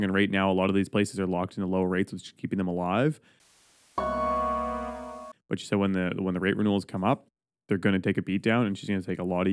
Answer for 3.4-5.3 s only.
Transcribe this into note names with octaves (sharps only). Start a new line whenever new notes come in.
C2 A#3 B3 D#5 E5 C#6 F#6